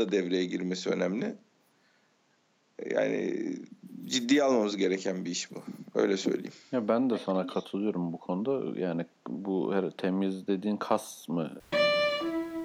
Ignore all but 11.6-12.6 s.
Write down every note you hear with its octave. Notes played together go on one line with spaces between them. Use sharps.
D5
E4